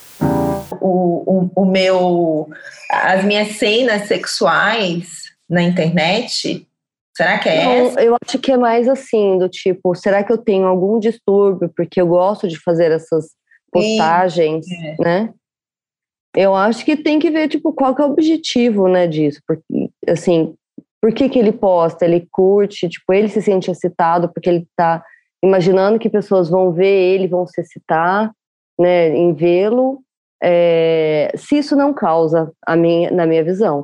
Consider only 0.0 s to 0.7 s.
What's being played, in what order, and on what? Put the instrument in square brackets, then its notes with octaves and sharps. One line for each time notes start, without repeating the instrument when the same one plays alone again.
[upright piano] E2 C#3 E3 [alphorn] G3